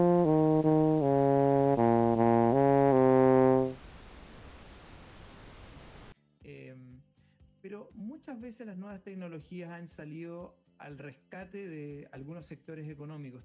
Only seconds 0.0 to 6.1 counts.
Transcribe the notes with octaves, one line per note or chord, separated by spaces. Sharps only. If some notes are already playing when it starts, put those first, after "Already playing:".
Already playing: F3
D#3
D#3
C#3
A#2
A#2
C#3
C3